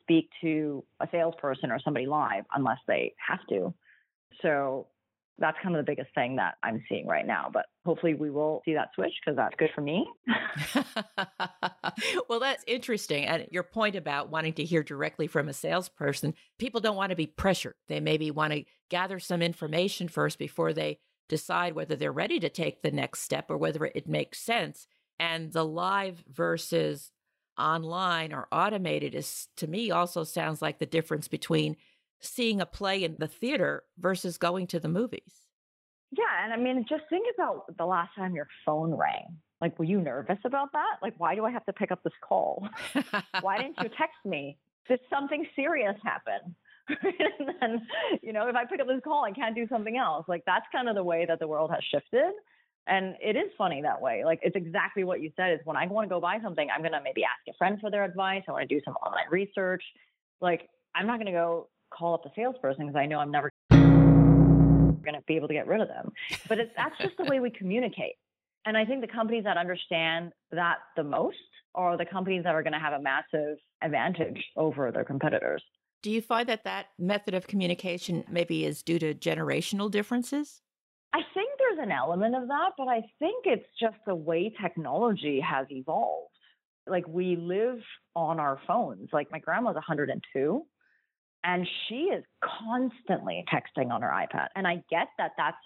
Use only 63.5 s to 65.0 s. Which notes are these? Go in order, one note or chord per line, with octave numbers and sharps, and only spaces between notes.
B1 D#3 E3 C#4